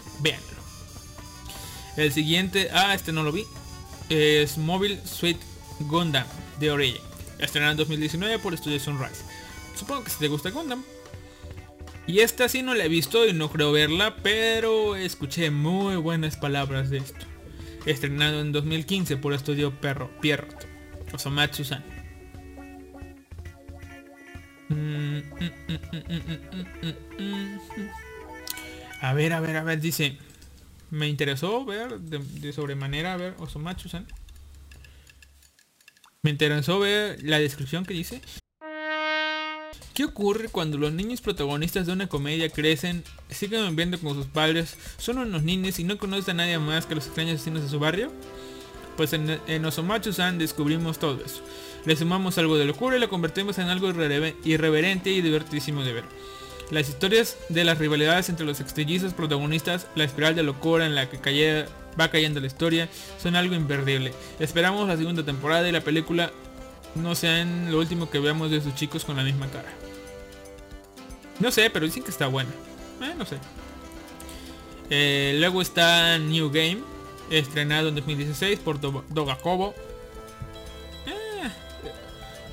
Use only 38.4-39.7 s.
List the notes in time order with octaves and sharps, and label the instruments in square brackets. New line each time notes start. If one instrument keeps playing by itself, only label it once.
[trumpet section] D#4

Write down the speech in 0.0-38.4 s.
véanlo. El siguiente, ah, este no lo vi. Es Mobile Suit Gundam de Origin. Estrenado en 2019 por Studio Sunrise. Supongo que si te gusta Gundam. Y esta sí no la he visto y no creo verla, pero escuché muy buenas palabras de esto. Estrenado en 2015 por Estudio Perro Pierrot. Osomatsu-san. Mm, mm, mm. A ver, a ver, a ver, dice. Me interesó ver de, de sobremanera, a ver, Osomatsu-san. Me interesó ver la descripción que dice.